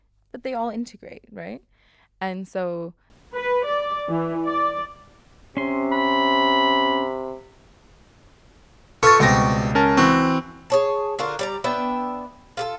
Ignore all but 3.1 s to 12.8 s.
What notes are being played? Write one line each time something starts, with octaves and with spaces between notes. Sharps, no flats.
B4
D5
E3
D5
C3 C#4 C6
B5
F4 A4 B4 C#5 C#6 A6
C#2 B2 G3 C4 A#6
C#4 A#4 A5
E3 C4 F#4
G#4 C#5 A5
D3 F4 F#4 A#4
G3 D5 A#5
B3 D4 E5 G5
F4 G4 A4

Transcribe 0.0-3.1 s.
But they all integrate, right? And so